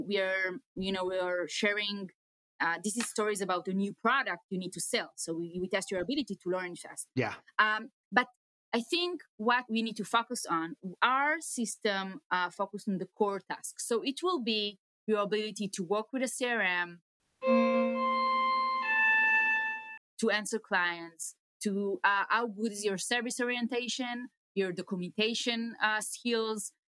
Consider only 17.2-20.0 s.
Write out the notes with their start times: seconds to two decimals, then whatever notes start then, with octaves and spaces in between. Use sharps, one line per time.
17.43 A#3 C5
17.97 C6
18.84 A5